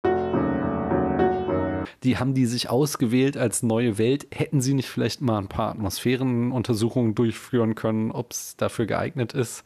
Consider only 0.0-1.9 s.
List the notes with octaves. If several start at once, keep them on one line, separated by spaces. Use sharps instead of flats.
F1 F#4
D#2 C#3 F#3
F1
D#2 C#3 F#3
F#1 F#4
F#2 D#3 F#3